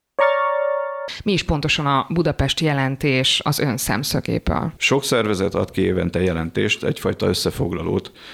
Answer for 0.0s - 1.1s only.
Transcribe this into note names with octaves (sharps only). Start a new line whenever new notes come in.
C#5 D5 A#5 C#6 F6 A6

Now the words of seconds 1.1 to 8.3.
mi is pontosan a Budapest jelentés az ön szemszögéből. Sok szervezet ad ki évente jelentést, egyfajta összefoglalót